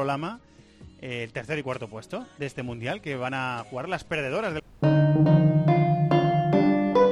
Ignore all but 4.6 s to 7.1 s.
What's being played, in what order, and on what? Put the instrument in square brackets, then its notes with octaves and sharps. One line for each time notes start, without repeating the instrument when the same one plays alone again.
[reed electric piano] D3 [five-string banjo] D#4
[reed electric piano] D#3
[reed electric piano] F3 [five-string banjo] D#4
[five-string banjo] F4
F4
[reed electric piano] G3 [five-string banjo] D4
[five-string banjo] B4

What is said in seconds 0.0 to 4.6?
Lama el tercer y cuarto puesto de este mundial que van a jugar las perdedoras de